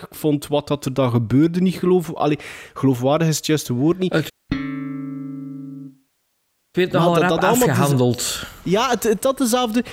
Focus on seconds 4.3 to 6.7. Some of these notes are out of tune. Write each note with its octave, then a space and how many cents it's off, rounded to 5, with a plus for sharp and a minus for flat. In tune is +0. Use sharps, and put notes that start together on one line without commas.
D3 +0 C#4 -45